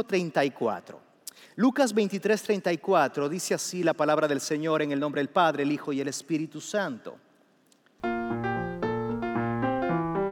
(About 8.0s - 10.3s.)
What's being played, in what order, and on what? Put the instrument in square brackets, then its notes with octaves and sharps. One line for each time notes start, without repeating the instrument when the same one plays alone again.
[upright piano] A#3 [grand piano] F4
[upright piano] A#2
[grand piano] G4
[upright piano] F3
[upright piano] A#2 [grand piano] A4
[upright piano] A#3
[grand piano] F4
[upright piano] A#2
[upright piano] C4 [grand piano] G4
[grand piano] F4
[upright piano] E3
G3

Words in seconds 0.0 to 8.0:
34. Lucas 23, 34 dice así la palabra del Señor en el nombre del Padre, el Hijo y el Espíritu Santo.